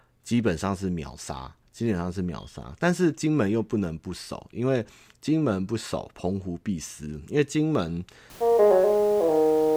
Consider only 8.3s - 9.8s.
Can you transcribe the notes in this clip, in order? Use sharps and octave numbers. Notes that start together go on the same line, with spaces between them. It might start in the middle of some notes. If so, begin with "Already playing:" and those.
A#3
G#3
F#3
G#3
E3
D#3